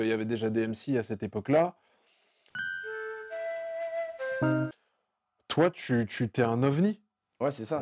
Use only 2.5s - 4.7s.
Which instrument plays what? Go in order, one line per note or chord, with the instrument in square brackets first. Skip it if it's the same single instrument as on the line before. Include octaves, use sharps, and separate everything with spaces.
[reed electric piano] F#6 G6
[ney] A4
E5
C5
[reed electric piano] C3 D#4 F6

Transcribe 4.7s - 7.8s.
Toi, tu, tu t'es un ovni. Ouais, c'est ça.